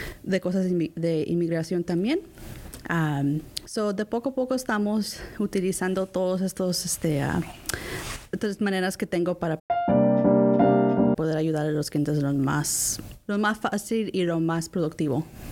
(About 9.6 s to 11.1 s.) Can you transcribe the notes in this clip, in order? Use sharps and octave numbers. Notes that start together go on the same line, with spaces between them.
F5
C3 G3 A#3 D4 D5
C3 G3 A#3 D4
C3 G3 A#3 D4 F5
C3 G3 A#3 D4